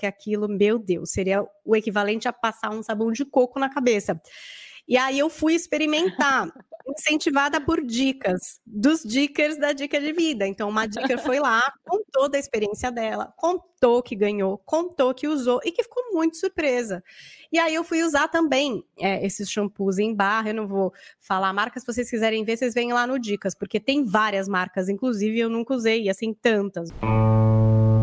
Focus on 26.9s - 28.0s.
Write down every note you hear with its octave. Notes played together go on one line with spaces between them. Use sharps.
A2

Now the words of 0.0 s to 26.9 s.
que aquilo, meu Deus, seria o equivalente a passar um sabão de coco na cabeça. E aí eu fui experimentar, incentivada por dicas, dos dickers da Dica de Vida. Então, uma dica foi lá, contou da experiência dela, contou que ganhou, contou que usou e que ficou muito surpresa. E aí eu fui usar também é, esses shampoos em barra. Eu não vou falar marcas, se vocês quiserem ver, vocês vêm lá no Dicas, porque tem várias marcas, inclusive eu nunca usei, assim, tantas.